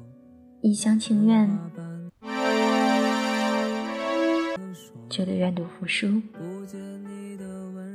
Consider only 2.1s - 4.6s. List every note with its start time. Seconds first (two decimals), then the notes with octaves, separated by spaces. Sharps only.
2.21 A3 C4 D5 G5 A#5 D7
3.80 E4 C#5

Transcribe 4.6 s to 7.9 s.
就得愿赌服输。